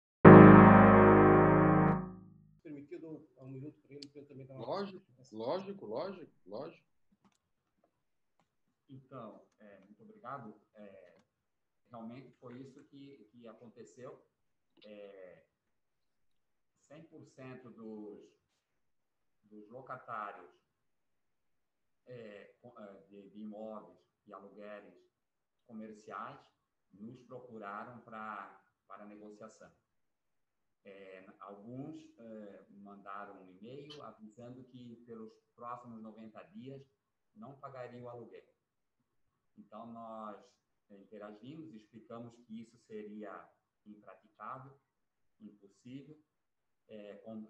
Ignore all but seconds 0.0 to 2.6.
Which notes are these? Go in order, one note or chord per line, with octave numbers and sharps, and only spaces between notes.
G#1 D#3 F#3 G#3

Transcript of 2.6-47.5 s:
permitido um minuto para ele, para ele também dar uma... Lógico, lógico, lógico, lógico. Então, é, muito obrigado. É, realmente foi isso que, que aconteceu. É, 100% dos, dos locatários é, é, de, de, imóveis e aluguéis comerciais nos procuraram pra, para negociação. É, alguns é, mandaram um e-mail avisando que pelos próximos 90 dias não pagariam o aluguel. Então, nós é, interagimos, explicamos que isso seria impraticável, impossível, é, com,